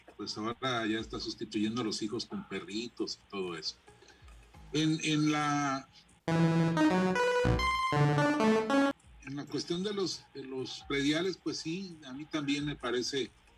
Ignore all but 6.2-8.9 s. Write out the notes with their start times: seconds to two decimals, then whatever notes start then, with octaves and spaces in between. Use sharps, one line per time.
6.28 E3
6.77 D#4
6.90 F#3
7.15 B4
7.44 B1
7.59 C6
7.93 D3
8.18 D4
8.40 A3
8.70 C#4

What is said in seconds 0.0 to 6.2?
pues ahora ya está sustituyendo a los hijos con perritos y todo eso. En, en, la,